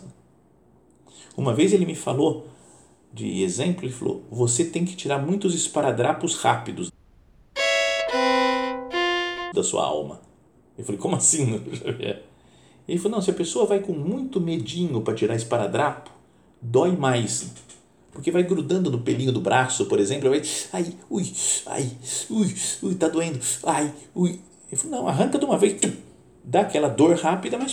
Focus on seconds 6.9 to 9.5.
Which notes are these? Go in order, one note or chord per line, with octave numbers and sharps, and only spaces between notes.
C#5 E5
C4 B4
F4